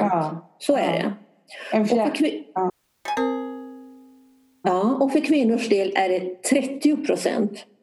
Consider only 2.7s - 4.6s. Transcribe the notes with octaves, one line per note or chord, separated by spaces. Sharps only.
G3 G#5
C4 G#4 A#4 C5